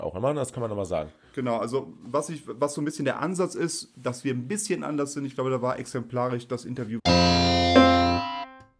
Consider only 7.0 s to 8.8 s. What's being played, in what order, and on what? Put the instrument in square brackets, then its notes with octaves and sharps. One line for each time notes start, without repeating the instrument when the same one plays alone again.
[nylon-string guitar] F2 F3 [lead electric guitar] F5 B5
[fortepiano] C4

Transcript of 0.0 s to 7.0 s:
auch immer. Das kann man nochmal sagen. Genau, also was ich, was so ein bisschen der Ansatz ist, dass wir ein bisschen anders sind. Ich glaube, da war exemplarisch das Interview,